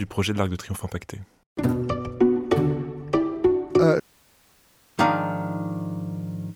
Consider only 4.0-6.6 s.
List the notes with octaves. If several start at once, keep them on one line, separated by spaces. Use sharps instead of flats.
G#2 D#3 F3 D4 F5 A#5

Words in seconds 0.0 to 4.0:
du projet de l'Arc de Triomphe impacté. Euh,